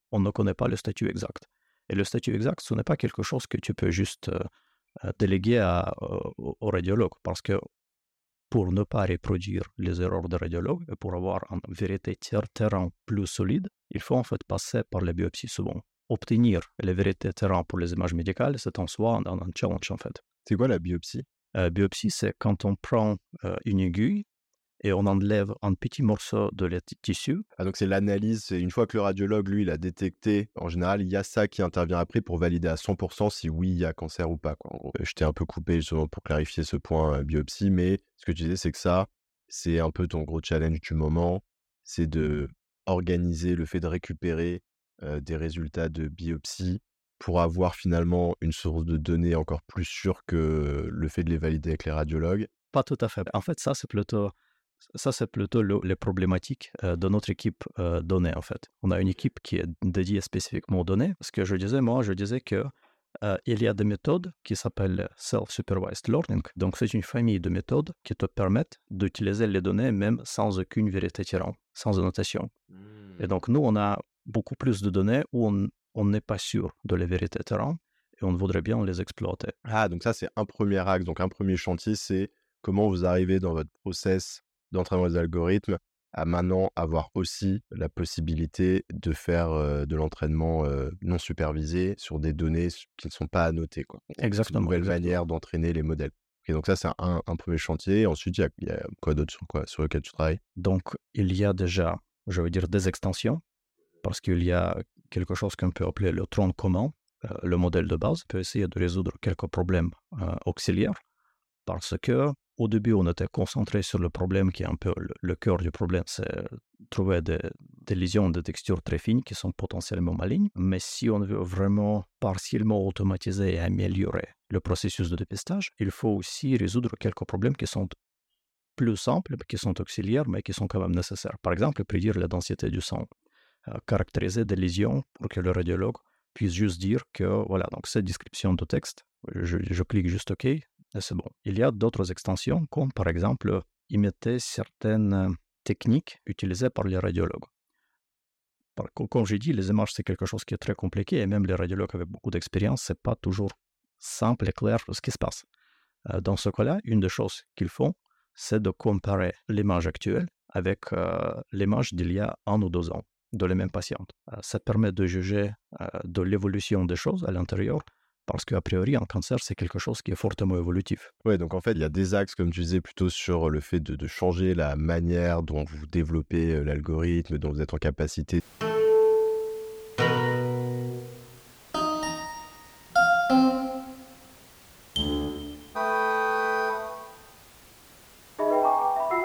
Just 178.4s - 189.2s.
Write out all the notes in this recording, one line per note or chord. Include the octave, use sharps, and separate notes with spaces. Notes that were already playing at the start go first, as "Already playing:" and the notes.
A3
B2 A#4 B5
D#4
A#5
F5
C4
D2 G7
A3 B4 G5 D#6
D#4 G#4 D#5 E5 B5
B4 G5
G5 G#5 A#5 C#6 D6
G5
E5 B5
F4 F#4 F#5 E6 C7